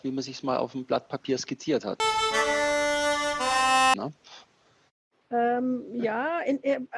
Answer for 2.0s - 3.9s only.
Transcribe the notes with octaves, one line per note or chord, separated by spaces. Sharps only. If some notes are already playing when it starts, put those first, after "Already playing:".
Already playing: A4
A3 D4
C4